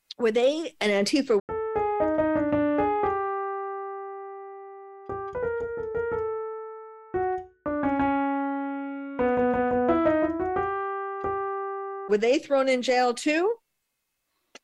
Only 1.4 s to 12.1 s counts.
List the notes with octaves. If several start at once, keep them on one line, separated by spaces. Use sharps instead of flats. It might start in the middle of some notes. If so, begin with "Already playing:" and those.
A4
G#4
D#4
D#4
D4
D4
G#4
G4
G4
B4
A#4
A#4
A4
A#4
A4
F#4
D4
C#4
C#4
B3
B3
B3
B3
E4
D#4
E4
F#4
G4
G4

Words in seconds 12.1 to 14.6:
Were they thrown in jail too?